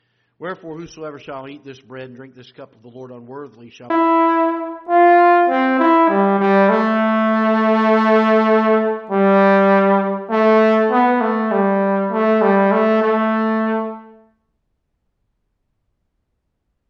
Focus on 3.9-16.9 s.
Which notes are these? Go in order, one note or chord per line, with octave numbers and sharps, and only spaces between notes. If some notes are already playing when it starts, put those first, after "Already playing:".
Already playing: E4
F4
C4
E4
G3
G3
A3
G3
A3
B3
A3
G3
A3
G3
A3
A3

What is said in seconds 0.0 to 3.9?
Wherefore, whosoever shall eat this bread and drink this cup of the Lord unworthily shall